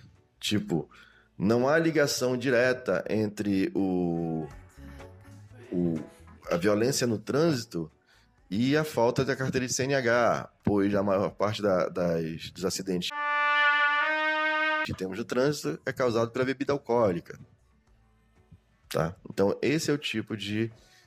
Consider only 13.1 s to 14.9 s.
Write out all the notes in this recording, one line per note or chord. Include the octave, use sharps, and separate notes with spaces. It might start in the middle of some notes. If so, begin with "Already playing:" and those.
Already playing: D4
D#4